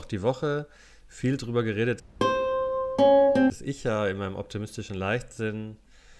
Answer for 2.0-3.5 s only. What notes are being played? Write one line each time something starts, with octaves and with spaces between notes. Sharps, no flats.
C5
C#4
C4